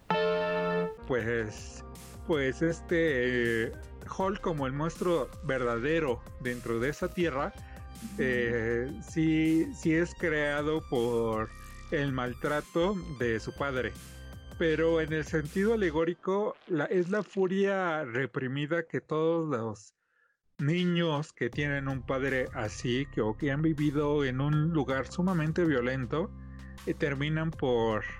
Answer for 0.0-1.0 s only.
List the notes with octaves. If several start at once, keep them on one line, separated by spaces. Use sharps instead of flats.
F3 A4 D#5